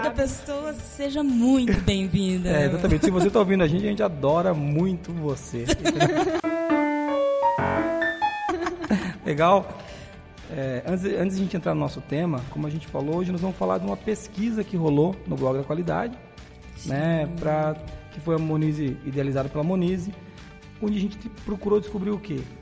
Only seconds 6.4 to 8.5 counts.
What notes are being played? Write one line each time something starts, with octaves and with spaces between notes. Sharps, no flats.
E4
D4
C#5
A#5
F#1
E4
A6
G#5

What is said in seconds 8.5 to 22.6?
Legal? É, antes, antes de a gente entrar no nosso tema, como a gente falou, hoje nós vamos falar de uma pesquisa que rolou no blog da qualidade, né, pra, que foi a Monize, idealizada pela Monize, onde a gente procurou descobrir o quê?